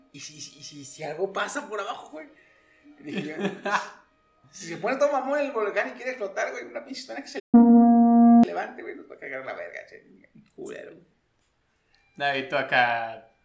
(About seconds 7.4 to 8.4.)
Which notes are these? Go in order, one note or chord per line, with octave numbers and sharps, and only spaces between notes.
A#3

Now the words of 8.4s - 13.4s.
levante, güey, nos va a cagar la verga. Culero. Ahí tú acá,